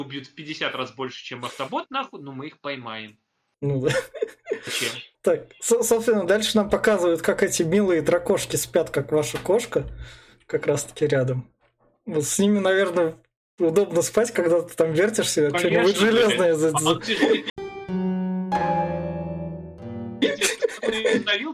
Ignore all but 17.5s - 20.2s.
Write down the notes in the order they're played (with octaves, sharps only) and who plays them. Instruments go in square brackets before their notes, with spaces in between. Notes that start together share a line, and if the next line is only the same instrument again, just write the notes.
[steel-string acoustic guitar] G4
F#3
[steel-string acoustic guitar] E2 F#3 D4 [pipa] F3 G#5
[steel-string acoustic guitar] G2 A#2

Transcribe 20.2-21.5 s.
а ты давил